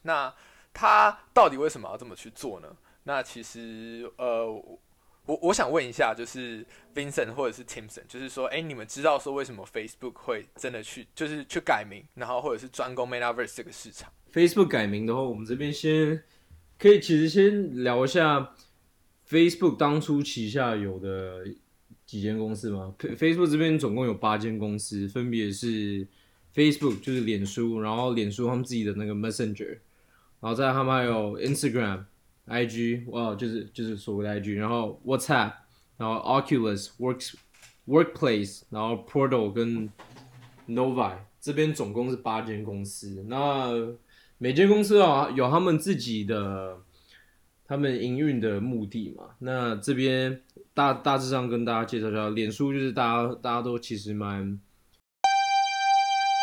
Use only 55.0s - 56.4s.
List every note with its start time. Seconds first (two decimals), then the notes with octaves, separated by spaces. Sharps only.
55.24 G5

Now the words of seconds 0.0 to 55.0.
那它到底为什么要这么去做呢？那其实呃，我我想问一下，就是 Vincent 或者是 Timson，就是说，哎，你们知道说为什么 Facebook 会真的去就是去改名，然后或者是专攻 Metaverse 这个市场？Facebook 改名的话，我们这边先 可以其实先聊一下 Facebook 当初旗下有的。几间公司吗？Facebook 这边总共有八间公司，分别是 Facebook 就是脸书，然后脸书他们自己的那个 Messenger，然后再他们还有 Instagram、IG，哇，就是就是所谓的 IG，然后 WhatsApp，然后 Oculus Works Workplace，然后 Portal 跟 Novi，这边总共是八间公司。那每间公司啊有他们自己的他们营运的目的嘛？那这边。大大致上跟大家介绍一下，脸书就是大家大家都其实蛮